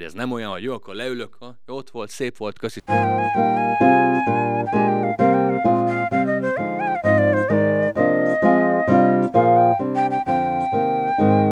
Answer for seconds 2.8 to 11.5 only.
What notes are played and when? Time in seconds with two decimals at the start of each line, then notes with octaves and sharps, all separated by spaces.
2.88 G#2 F3 A#3 G#5
3.04 G5
3.18 G#5
3.34 A#2 G3 A#3 D#4 G5
3.57 G#5
3.80 C3 G3 C4 F4 G#4
4.26 A#2 G3 D4
4.66 G5
4.72 A#2 G#3 D4 G4 G#5
4.88 G5
5.03 F5
5.19 C3 G3 A#3 F5
5.34 G5
5.50 F5
5.64 A#2 G#3 C4 F4 G#4
5.88 F5
6.11 C3 G3 C4 F5
6.27 D#5
6.42 C5
6.57 D3 F3 G#3 D#4 F5
6.80 G#5
6.87 G5
6.95 F5
7.04 G#2 F3 C4 D#4 D#5
7.18 D5
7.33 C5
7.49 G#2 D#3 G#3 D5 D#5
7.95 C3 F3 A#3 D4 D#5
8.42 F3 G#3 C4 F4 G#4
8.87 C3 G3 D4 F4
9.33 A#2 F3 A#3 F4 G#4 F5
9.57 G5
9.79 C3 G3 D4
9.96 G5
10.11 G5
10.26 F2 D3 F3 C4 G5
10.72 C3 D#3 G3 A#3
11.18 G#2 D#3 G#3 C4 D#4